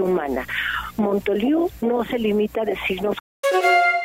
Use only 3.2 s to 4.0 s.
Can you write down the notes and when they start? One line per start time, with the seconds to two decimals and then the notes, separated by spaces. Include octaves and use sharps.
3.43 C#5
3.53 F#4
3.62 F5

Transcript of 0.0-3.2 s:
humana. Montoliu no se limita a decirnos